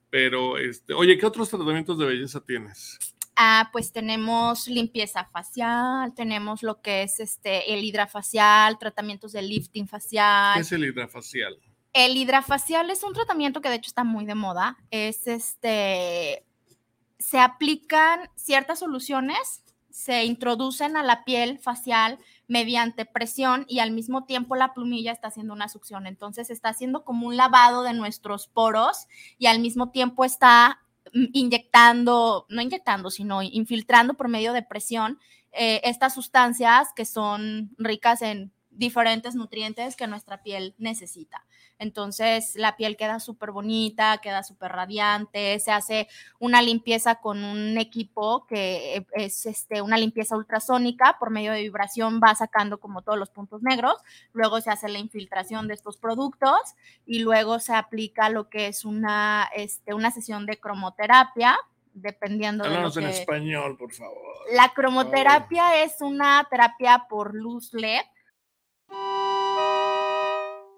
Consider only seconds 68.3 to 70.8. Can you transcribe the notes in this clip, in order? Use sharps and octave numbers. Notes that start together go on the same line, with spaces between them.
G4 B5
D#5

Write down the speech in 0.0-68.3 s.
Pero, este, oye, ¿qué otros tratamientos de belleza tienes? Ah, pues tenemos limpieza facial, tenemos lo que es este el hidrafacial, tratamientos de lifting facial. ¿Qué es el hidrafacial? El hidrafacial es un tratamiento que de hecho está muy de moda. Es este, se aplican ciertas soluciones, se introducen a la piel facial mediante presión y al mismo tiempo la plumilla está haciendo una succión. Entonces está haciendo como un lavado de nuestros poros y al mismo tiempo está mm, inyectando, no inyectando, sino infiltrando por medio de presión eh, estas sustancias que son ricas en diferentes nutrientes que nuestra piel necesita. Entonces la piel queda súper bonita, queda súper radiante, se hace una limpieza con un equipo que es este, una limpieza ultrasónica, por medio de vibración va sacando como todos los puntos negros, luego se hace la infiltración de estos productos y luego se aplica lo que es una, este, una sesión de cromoterapia, dependiendo de lo que... en español, por favor. La cromoterapia es una terapia por luz LED